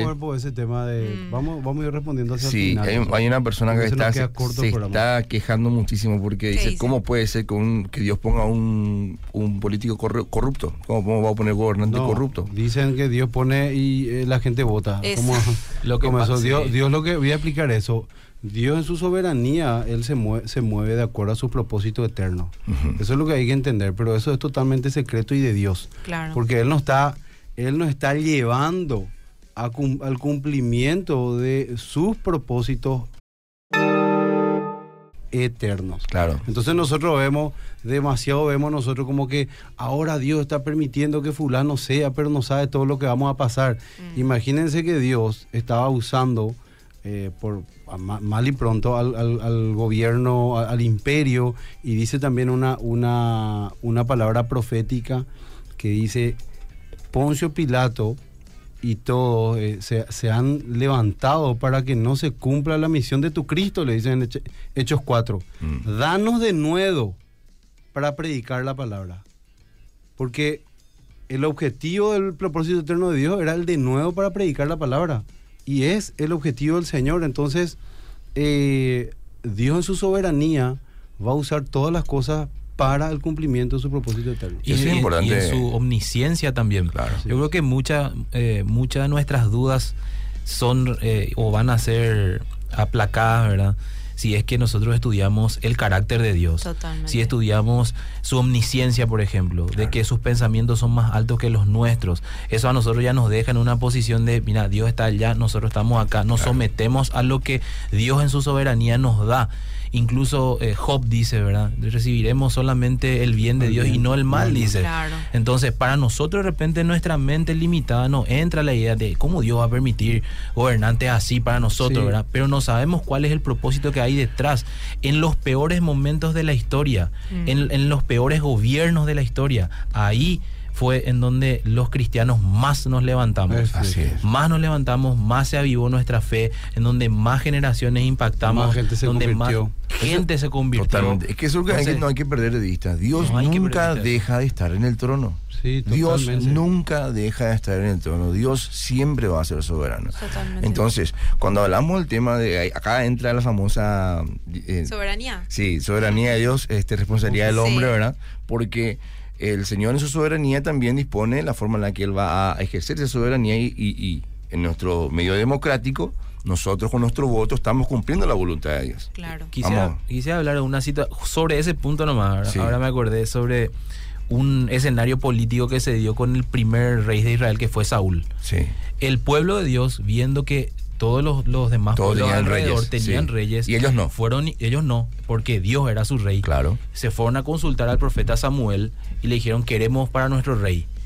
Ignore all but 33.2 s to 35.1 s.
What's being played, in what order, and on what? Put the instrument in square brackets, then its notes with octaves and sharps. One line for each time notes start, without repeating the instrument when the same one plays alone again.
[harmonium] D#3 G3 [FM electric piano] A4 A5 D#6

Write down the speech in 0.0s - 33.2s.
Vamos a por ese tema de. Mm. Vamos, vamos a ir respondiendo hacia sí, final, hay, hay, una persona que está, se, está quejando muchísimo porque dice: ¿Cómo puede ser que Dios ponga un, un político corrupto? ¿Cómo, va a poner gobernante corrupto? Dicen que Dios pone y eh, la gente vota. ¿Cómo, lo que eso? Dios, Dios lo que. Voy a explicar eso. Dios en su soberanía, Él se mueve, se mueve de acuerdo a su propósito eterno. Eso es lo que hay que entender, pero eso es totalmente secreto y de Dios. Claro. Porque Él no está, Él nos está llevando al cumplimiento de sus propósitos